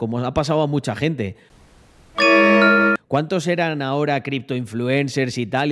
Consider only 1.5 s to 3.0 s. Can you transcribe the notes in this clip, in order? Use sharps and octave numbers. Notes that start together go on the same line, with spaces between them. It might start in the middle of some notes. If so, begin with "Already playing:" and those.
G#3 E4 A#4 C#5 D6 A6 D#7
F6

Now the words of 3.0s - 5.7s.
¿Cuántos eran ahora cripto influencers y tal?